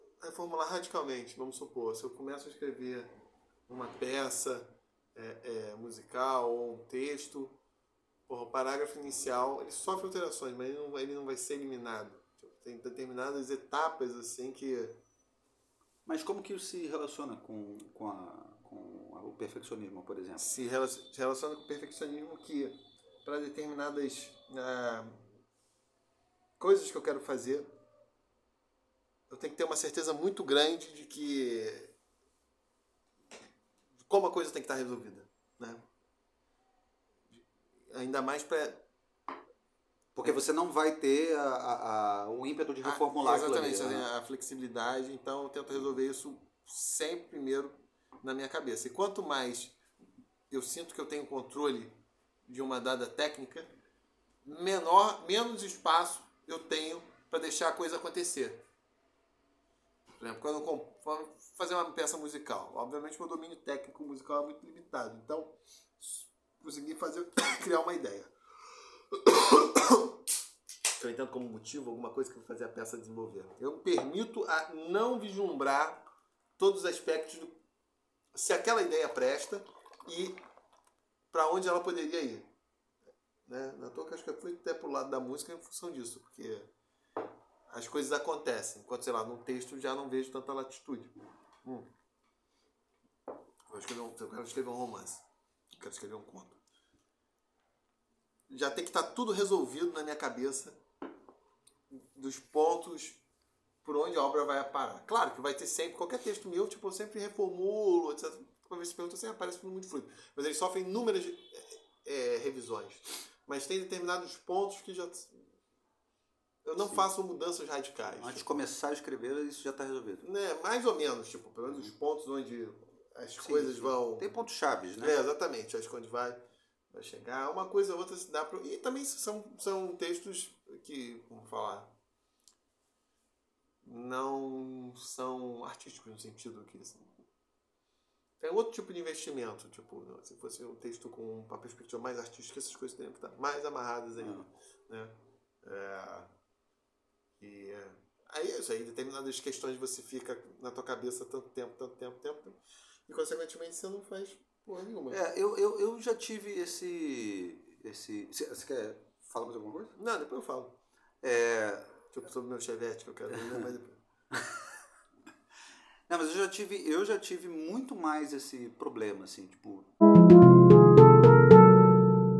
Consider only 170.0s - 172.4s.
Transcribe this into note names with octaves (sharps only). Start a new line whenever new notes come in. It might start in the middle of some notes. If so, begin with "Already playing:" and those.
Already playing: G#3 E4
F3
F4
C3
D#3 G#4
C3 A4
C3 A#4
F#3 A4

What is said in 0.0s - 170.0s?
reformular radicalmente, vamos supor, se eu começo a escrever uma peça é, é, musical ou um texto, porra, o parágrafo inicial ele sofre alterações, mas ele não, ele não vai ser eliminado. Tipo, tem determinadas etapas assim que. Mas como que isso se relaciona com, com, a, com o perfeccionismo, por exemplo? Se relaciona com o perfeccionismo que para determinadas ah, coisas que eu quero fazer, eu tenho que ter uma certeza muito grande de que como a coisa tem que estar resolvida, né? Ainda mais para porque você não vai ter a, a, a o ímpeto de reformular ah, exatamente, ali, né? a flexibilidade. Então eu tento resolver isso sempre primeiro na minha cabeça. E quanto mais eu sinto que eu tenho controle de uma dada técnica, menor, menos espaço eu tenho para deixar a coisa acontecer. Por exemplo, quando eu vou fazer uma peça musical, obviamente meu domínio técnico musical é muito limitado. Então, consegui fazer, criar uma ideia. Eu entendo como motivo alguma coisa que vai fazer a peça desenvolver. Eu me permito a não vislumbrar todos os aspectos do se aquela ideia presta e para onde ela poderia ir. Né? Na que acho que eu fui até pro lado da música em função disso, porque as coisas acontecem. Enquanto, sei lá, no texto já não vejo tanta latitude. Hum. Eu, escrever um, eu quero escrever um romance. Eu quero escrever um conto. Já tem que estar tá tudo resolvido na minha cabeça dos pontos por onde a obra vai parar. Claro que vai ter sempre, qualquer texto meu, tipo, eu sempre reformulo, etc. Uma vez se pergunta assim, aparece tudo muito fluido. Mas ele sofre inúmeras é, revisões. Mas tem determinados pontos que já eu não Sim. faço mudanças radicais. Antes tipo, de começar a escrever, isso já está resolvido. Né, mais ou menos, tipo, pelo menos os pontos onde as sim, coisas vão. Tem pontos chaves, né? É, exatamente. Acho que onde vai, vai chegar. Uma coisa ou outra se dá para. E também são, são textos que, vamos falar, não são artísticos no sentido que. Assim, tem outro tipo de investimento, tipo, se fosse um texto com uma perspectiva mais artística, essas coisas teriam que estar mais amarradas ainda. Ah. Né? É, e aí é isso aí, determinadas questões você fica na tua cabeça tanto tempo, tanto tempo, tempo, e consequentemente você não faz porra nenhuma. É, eu, eu, eu já tive esse. esse você quer falar mais alguma coisa? Não, depois eu falo. É, tipo, sobre o meu chevette que eu quero ver, mas depois. Não, mas eu já tive, eu já tive muito mais esse problema, assim, tipo,